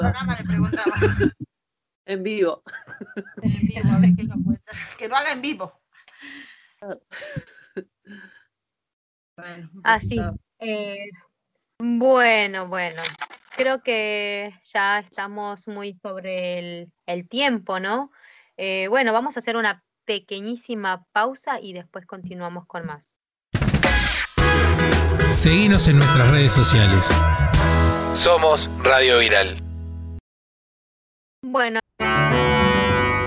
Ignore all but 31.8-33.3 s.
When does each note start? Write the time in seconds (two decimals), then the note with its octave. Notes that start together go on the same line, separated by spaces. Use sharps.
32.00 D2 A2 A3
32.15 D3
32.30 E1 B2 B3
32.45 D2
32.61 G2
32.74 G3
32.89 G1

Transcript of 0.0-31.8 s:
programa le preguntaba En vivo. en vivo, a ver qué nos cuenta. Que lo haga en vivo. Bueno, Así. Eh, bueno, bueno, creo que ya estamos muy sobre el, el tiempo, ¿no? Eh, bueno, vamos a hacer una pequeñísima pausa y después continuamos con más. Seguinos en nuestras redes sociales. Somos Radio Viral. Bueno,